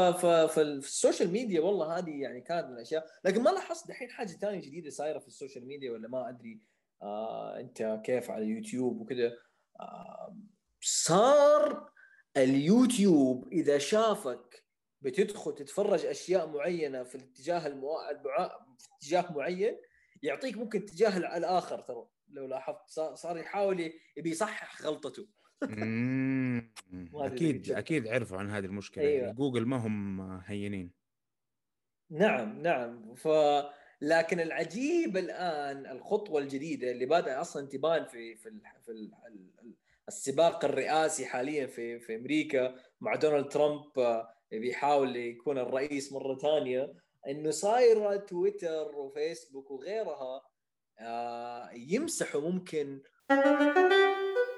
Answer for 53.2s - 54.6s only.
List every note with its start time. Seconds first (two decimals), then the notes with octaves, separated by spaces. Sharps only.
53.30 C#4
53.44 D4
53.59 D4
53.76 F#4
53.90 G4
54.36 B4